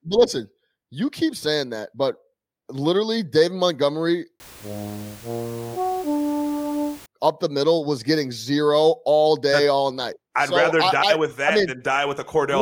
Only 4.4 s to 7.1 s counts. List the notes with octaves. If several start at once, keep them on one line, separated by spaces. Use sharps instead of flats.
G#2
A#2
F#4
D4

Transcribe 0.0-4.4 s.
Listen, you keep saying that, but literally, David Montgomery